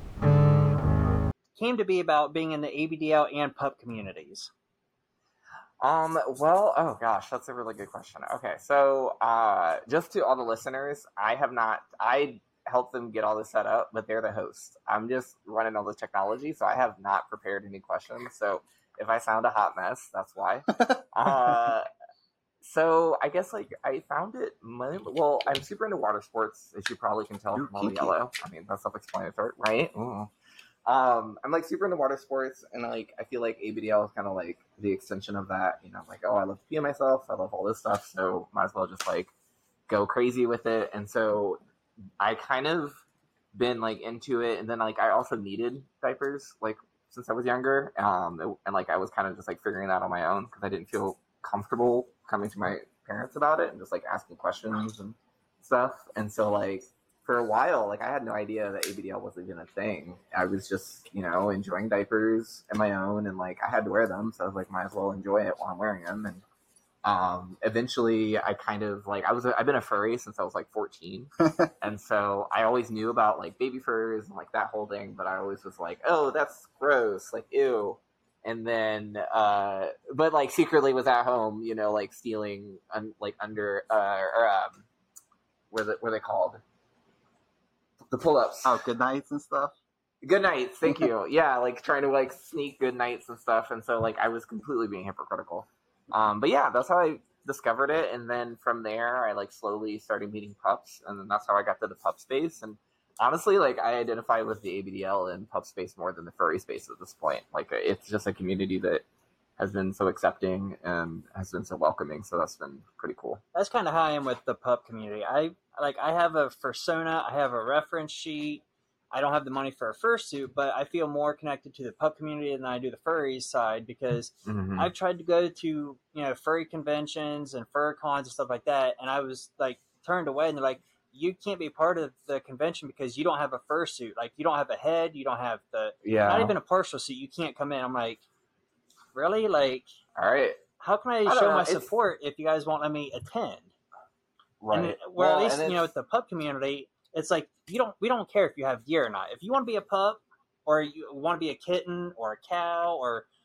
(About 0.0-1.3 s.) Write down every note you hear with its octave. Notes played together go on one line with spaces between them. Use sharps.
G#2 D3
G#1 D#2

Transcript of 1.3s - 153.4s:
came to be about being in the ABDL and pup communities. Um, well, oh gosh, that's a really good question. Okay, so uh, just to all the listeners, I have not, I helped them get all this set up, but they're the host. I'm just running all the technology, so I have not prepared any questions. So if I sound a hot mess, that's why. uh, so I guess like I found it. my- Well, I'm super into water sports, as you probably can tell from all the yellow. I mean, that's self-explanatory, right? Ooh. Um, I'm like super into water sports, and like I feel like ABDL is kind of like the extension of that. You know, like oh, I love to pee myself. I love all this stuff, so might as well just like go crazy with it. And so I kind of been like into it, and then like I also needed diapers like since I was younger, um, and like I was kind of just like figuring that on my own because I didn't feel comfortable coming to my parents about it and just like asking questions and stuff. And so like for a while, like I had no idea that ABDL was even a thing. I was just, you know, enjoying diapers and my own and like I had to wear them, so I was like might as well enjoy it while I'm wearing them and um, eventually I kind of like I was a, I've been a furry since I was like 14 and so I always knew about like baby furs and like that whole thing but I always was like oh that's gross. Like ew. And then uh but like secretly was at home you know like stealing un, like under uh or um what are they, they called? The pull-ups. Oh, GoodNites and stuff. GoodNites. Thank you. Yeah like trying to like sneak GoodNites and stuff. And so like i was completely being hypocritical um but yeah that's how i discovered it. And then from there i like slowly started meeting pups. And then that's how i got to the pup space. And honestly like i identify with the abdl and pup space more than the furry space at this point. Like it's just a community that has been so accepting and has been so welcoming. So that's been pretty cool. That's kind of how I am with the pup community. I like I have a persona, I have a reference sheet. I don't have the money for a fursuit, but I feel more connected to the pup community than I do the furry side because Mhm. I've tried to go to you know furry conventions and fur cons and stuff like that, and I was like turned away, and they're like, "You can't be part of the convention because you don't have a fursuit. Like you don't have a head, you don't have the yeah. not even a partial suit. You can't come in." I'm like, really? Like, All right. how can I, don't show my it's- support if you guys won't let me attend? Right. It- where Well, at least you know with the pup community, it's like you don't we don't care if you have gear or not. If you want to be a pup or you want to be a kitten or a cow or